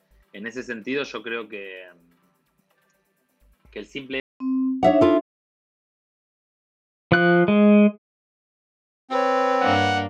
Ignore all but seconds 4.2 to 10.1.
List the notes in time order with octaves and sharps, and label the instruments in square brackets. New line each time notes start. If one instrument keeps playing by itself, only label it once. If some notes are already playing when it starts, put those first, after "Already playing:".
[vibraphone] C4
[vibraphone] D4 D#4 [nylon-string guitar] C#5 E5 F#5
[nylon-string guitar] E4 F4 A4
[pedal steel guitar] F3 F#6
G#3
[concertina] C4 [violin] B4 C#5
[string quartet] G2 A#3 D4 [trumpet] F#5